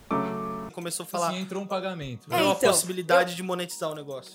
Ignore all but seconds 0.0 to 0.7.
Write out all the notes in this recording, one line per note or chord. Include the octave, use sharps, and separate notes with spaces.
C#3 F#3 A3 D6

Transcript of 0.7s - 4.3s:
começou a falar... Assim, entrou um pagamento. É, Virou a então, possibilidade de monetizar o negócio.